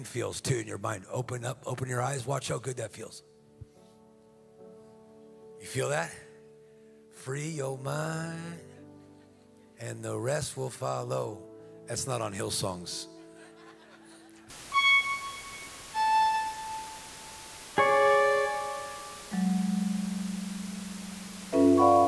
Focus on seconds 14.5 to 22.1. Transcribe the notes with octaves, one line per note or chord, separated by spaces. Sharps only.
C#6
A5
G#4 C#5 D5 C#6
F#3 G#3
G2 C#4 F4 A4 B4 E5
D5 F5 F#5 B5 C#6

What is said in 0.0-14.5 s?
feels too in your mind. Open up, open your eyes. Watch how good that feels. You feel that? Free your mind, and the rest will follow. That's not on Hillsongs. I